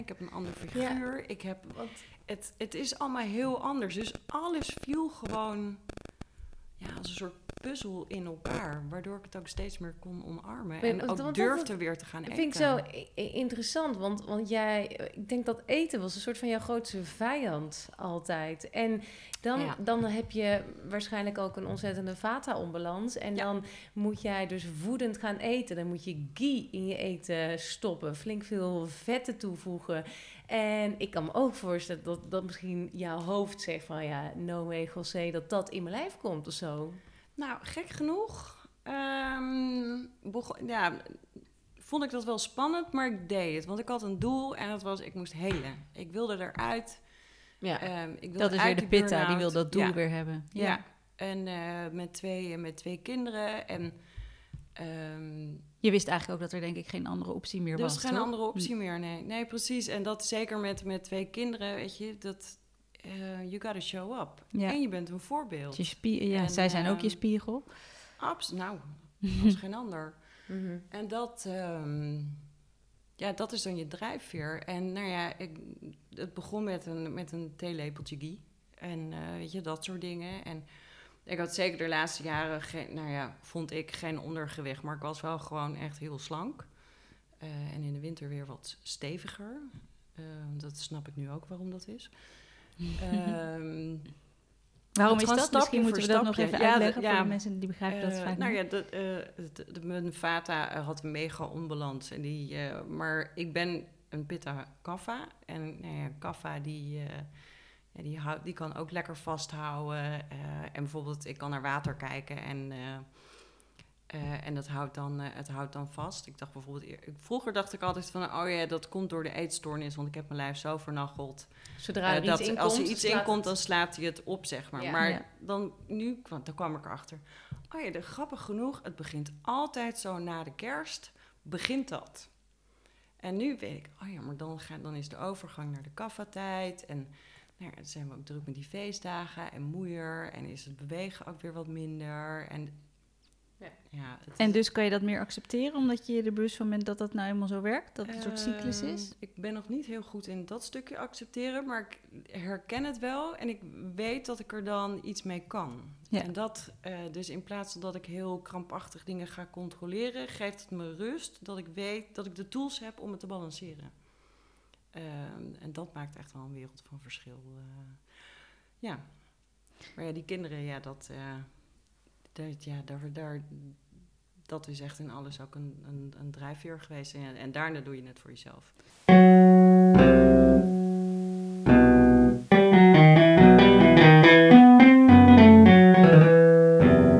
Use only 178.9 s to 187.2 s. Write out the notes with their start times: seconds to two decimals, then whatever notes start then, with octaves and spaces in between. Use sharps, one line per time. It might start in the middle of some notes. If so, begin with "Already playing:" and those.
179.09 F#3
179.94 C2 C3
181.66 C2 B2
182.52 G3
182.73 F#3
182.94 D#3
183.16 E3
183.37 B1 B2 F#3
183.58 G3
183.80 E3
183.97 E3
184.01 D#3
184.23 E3
184.51 B3
184.80 C4
185.08 F#1 F#2 B3
185.28 B3
185.37 A3
185.66 F#3
185.94 F#3
186.03 E3
186.13 D#3
186.21 E3
186.80 F#1 E2 C3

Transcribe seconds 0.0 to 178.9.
Ik heb een ander figuur. Ik heb... Want Het, het is allemaal heel anders. Dus alles viel gewoon ja, als een soort puzzel in elkaar. Waardoor ik het ook steeds meer kon omarmen. En ook dat- durfde weer te gaan Dat eten. vind ik zo interessant, want, want jij, ik denk dat eten was een soort van jouw grootste vijand altijd. En dan, Ja. dan heb je waarschijnlijk ook een ontzettende vata-onbalans. En Ja. dan moet jij dus voedend gaan eten. Dan moet je ghee in je eten stoppen, flink veel vetten toevoegen. En ik kan me ook voorstellen dat, dat misschien jouw hoofd zegt van ja, no way, José, dat dat in mijn lijf komt of zo. Nou, gek genoeg. ehm, ja, vond ik dat wel spannend, maar ik deed het. Want ik had een doel en dat was, ik moest helen. Ik wilde eruit. Ja, Ehm, ik wilde Dat is weer de pitta, die wil dat doel Ja. weer hebben. Ja. En eh, met, twee, met twee kinderen. En ehm, Je wist eigenlijk ook dat er denk ik geen andere optie meer er was, was geen toch? andere optie meer, nee. Nee, precies. En dat zeker met, met twee kinderen, weet je, dat... eh you gotta show up. Ja. En je bent een voorbeeld. Je spie- ja, En, zij zijn ook je ehm, spiegel. Abs, nou, als geen ander. Mhm. En dat, ehm, ja, dat is dan je drijfveer. En nou ja, ik, het begon met een, met een theelepeltje ghee. En eh, weet je, dat soort dingen. En ik had zeker de laatste jaren, geen, nou ja, vond ik geen ondergewicht. Maar ik was wel gewoon echt heel slank. Eh, en in de winter weer wat steviger. Eh, dat snap ik nu ook waarom dat is. Ehm, Waarom is dat? Misschien stapje moeten we dat nog even Ja, uitleggen dat- voor ja. de mensen die begrijpen dat Eh, vaak nou niet. ja, de, eh, de, de- mijn vata eh, had een mega onbalans. En die, maar ik ben een pitta kaffa. En nou ja, kaffa die, ja, die, houdt, die kan ook lekker vasthouden. en bijvoorbeeld, ik kan naar water kijken en... eh, en dat houdt dan, eh, het houdt dan vast. Ik dacht bijvoorbeeld, vroeger dacht ik altijd van, oh ja, dat komt door de eetstoornis, want ik heb mijn lijf zo vernacheld. Zodra er dat iets in als er iets slaat in komt, het- dan slaat hij het op, zeg maar. Ja. maar Ja. dan nu, want dan kwam ik erachter. Oh ja, de, grappig genoeg, het begint altijd zo na de kerst, begint dat. En nu weet ik, oh ja, maar dan, ga, dan is de overgang naar de kaffa-tijd. En nou ja, dan zijn we ook druk met die feestdagen en moeier. En is het bewegen ook weer wat minder. En Ja. ja, het En dus kan je dat meer accepteren, omdat je je er bewust van bent dat dat nou eenmaal zo werkt? Dat het een soort cyclus Ehm, is? Ik ben nog niet heel goed in dat stukje accepteren, maar ik herken het wel en ik weet dat ik er dan iets mee kan. Ja. En dat, eh, dus in plaats van dat ik heel krampachtig dingen ga controleren, geeft het me rust dat ik weet dat ik de tools heb om het te balanceren. Ehm, en dat maakt echt wel een wereld van verschil. eh. ja. Maar ja, die kinderen, ja, dat, eh, dat, ja, daar, daar, dat is echt in alles ook een, een, een drijfveer geweest. En, en daarna doe je het voor jezelf.